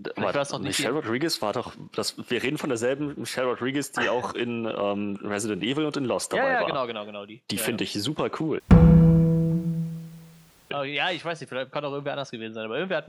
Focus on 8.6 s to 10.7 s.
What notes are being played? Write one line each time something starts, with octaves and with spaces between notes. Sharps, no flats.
E3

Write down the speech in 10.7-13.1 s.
ja. Oh, ja, ich weiß nicht, vielleicht kann auch irgendwer anders gewesen sein, aber irgendwer hat